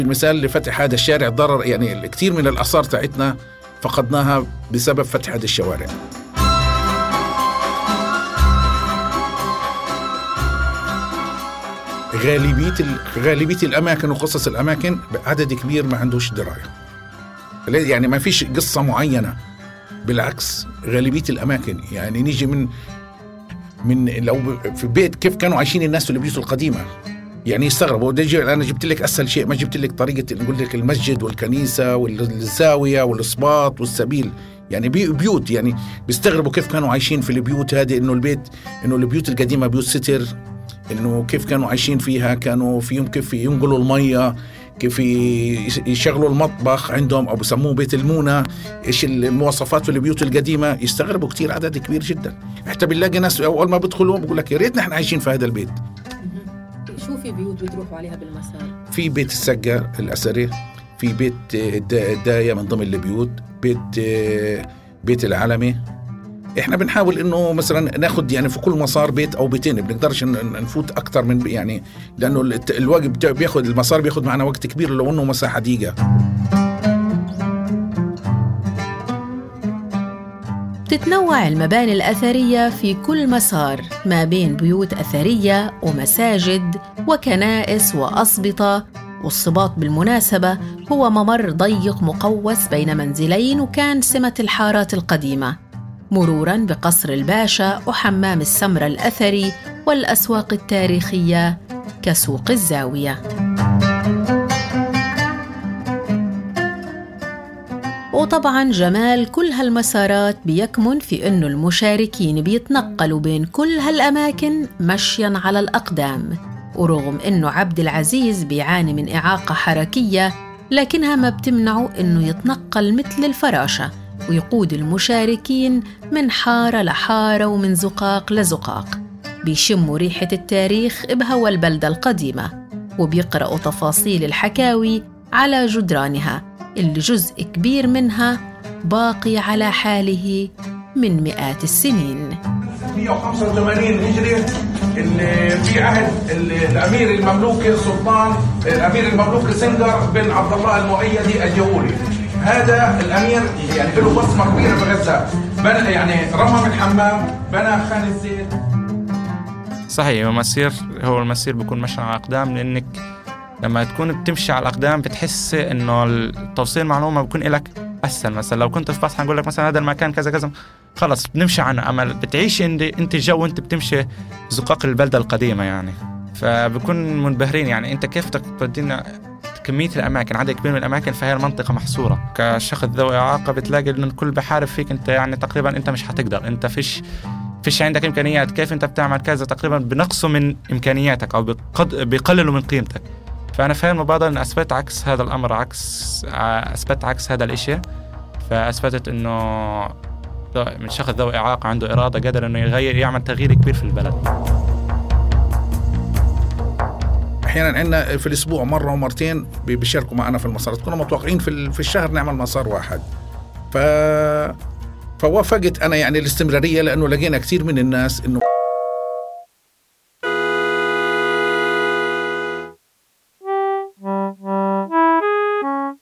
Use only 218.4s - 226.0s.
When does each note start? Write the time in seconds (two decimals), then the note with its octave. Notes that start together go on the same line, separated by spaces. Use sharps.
218.41 B4 D#5 F5 C#6
220.23 E2 F4 G#4 B4
223.43 G4
223.99 G3
224.39 G3
224.87 E4
225.21 G#4
225.63 C#4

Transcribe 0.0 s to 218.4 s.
المثال لفتح هذا الشارع ضرر يعني كثير من الآثار تاعتنا فقدناها بسبب فتح هذه الشوارع. غالبية غالبية الأماكن وقصص الأماكن عدد كبير ما عندوش دراية. يعني ما فيش قصة معينة. بالعكس غالبية الأماكن يعني نيجي من من لو في بيت كيف كانوا عايشين الناس في البيوت القديمة؟ يعني يستغربوا أنا جبت لك أسهل شيء ما جبت لك طريقة نقول لك المسجد والكنيسة والزاوية والإسباط والسبيل. يعني بيوت يعني بيستغربوا كيف كانوا عايشين في البيوت هذه إنه البيت إنه البيوت القديمة بيوت ستر إنه كيف كانوا عايشين فيها كانوا فيهم كيف ينقلوا المية كيف يشغلوا المطبخ عندهم أو بسموه بيت المونة. إيش المواصفات في البيوت القديمة؟ يستغربوا كثير عدد كبير جدا. حتى بنلاقي ناس أول ما بيدخلوا بقول لك يا ريت نحن عايشين في هذا البيت. في بيوت بتروحوا عليها بالمسار في بيت السقا الاثري في بيت الدايه من ضمن البيوت بيت بيت العلمي. إحنا بنحاول إنه مثلا ناخذ يعني في كل مسار بيت أو بيتين بنقدرش نفوت أكثر من يعني لأنه الوقت بياخذ المسار بياخذ معنا وقت كبير لو إنه مساحة ضيقه تتنوع المباني الأثرية في كل مسار ما بين بيوت أثرية ومساجد وكنائس وأسبطة والصباط بالمناسبة هو ممر ضيق مقوس بين منزلين وكان سمة الحارات القديمة مرورا بقصر الباشا وحمام السمرة الأثري والأسواق التاريخية كسوق الزاوية. وطبعا جمال كل هالمسارات بيكمن في أنه المشاركين بيتنقلوا بين كل هالأماكن مشيا على الأقدام. ورغم أنه عبد العزيز بيعاني من إعاقة حركية لكنها ما بتمنعه أنه يتنقل مثل الفراشة ويقود المشاركين من حارة لحارة ومن زقاق لزقاق. بيشموا ريحة التاريخ بهوى البلدة القديمة وبيقرأوا تفاصيل الحكاوي على جدرانها اللي جزء كبير منها باقي على حاله من مئات السنين. 185 هجري اللي في عهد الأمير المملوكي السلطان الأمير المملوكي سنجر بن عبد الله المؤيدي الجولي هذا الأمير يعني له بصمة كبيرة في غزة. بنى يعني رمم الحمام بنى خان الزيت صحيح المسير هو المسير بيكون مشي على الأقدام لأنك لما تكون بتمشي على الأقدام بتحس إنه التوصيل معلومة بيكون لك اسهل مثلا لو كنت في بحث حنقول لك مثلا هذا المكان كذا كذا. خلص بنمشي عنه امل بتعيش انت أنت الجو وأنت بتمشي زقاق البلدة القديمة يعني. فبكون منبهرين يعني. أنت كيف تودينا كمية الأماكن عدد كبير من الأماكن فهي المنطقة محصورة. كشخص ذوي إعاقة بتلاقي إن الكل بحارب فيك أنت يعني تقريبا أنت مش حتقدر. أنت فيش فيش عندك إمكانيات. كيف أنت بتعمل كذا؟ تقريبا بنقصوا من إمكانياتك أو بيقللوا من قيمتك. فأنا في المبادرة إن أثبت عكس هذا الأمر عكس أثبت عكس هذا الإشي. فأثبتت إنه من شخص ذوي إعاقة عنده إرادة قادر إنه يغير يعمل تغيير كبير في البلد. أحيانا عندنا في الأسبوع مرة ومرتين بيشاركوا معنا في المسارات كنا متوقعين في في الشهر نعمل مسار واحد. ف فوافقت أنا يعني الاستمرارية لأنه لقينا كثير من الناس إنه